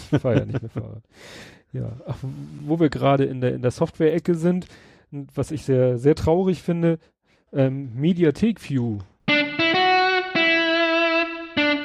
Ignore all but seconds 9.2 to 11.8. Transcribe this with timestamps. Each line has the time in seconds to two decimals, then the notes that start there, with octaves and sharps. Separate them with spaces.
9.29 D4
9.59 E4
9.74 F#4
10.36 E4
11.57 D4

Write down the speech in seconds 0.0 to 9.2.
Ich fahre ja nicht mehr Fahrrad. Ja, ach, wo wir gerade in der in der Software-Ecke sind, was ich sehr sehr traurig finde, ähm, Mediathek View